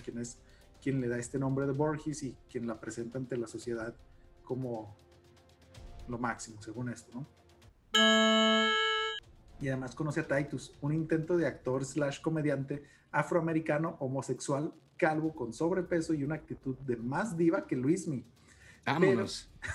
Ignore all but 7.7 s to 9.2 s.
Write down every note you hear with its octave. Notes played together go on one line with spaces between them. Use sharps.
A3 A4 G#6 F#7 G7